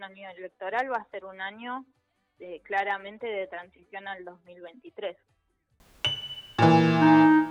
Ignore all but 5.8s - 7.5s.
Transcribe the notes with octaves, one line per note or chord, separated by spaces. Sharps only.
F#7
A#2 E3
D#4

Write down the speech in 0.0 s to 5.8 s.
año electoral va a ser un año eh, claramente de transición al 2023